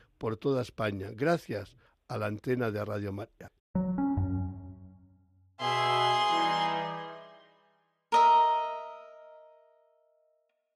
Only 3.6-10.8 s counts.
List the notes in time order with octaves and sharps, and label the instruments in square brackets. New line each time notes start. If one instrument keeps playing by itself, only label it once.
[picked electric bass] F#3
C#4
F#2
[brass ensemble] B2 E5 [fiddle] G#4 C6
[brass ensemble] E3 G3 D#4
[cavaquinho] A#4 D#5 E5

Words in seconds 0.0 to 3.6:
por toda España, gracias a la antena de Radio María.